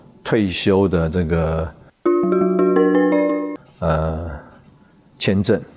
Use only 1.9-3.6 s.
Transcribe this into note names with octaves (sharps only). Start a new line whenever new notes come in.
D4 F4
F#3
F#4
F#3
D4 F#4
D4 A#4
D4 B4
D4 D5
D4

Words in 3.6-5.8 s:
呃签证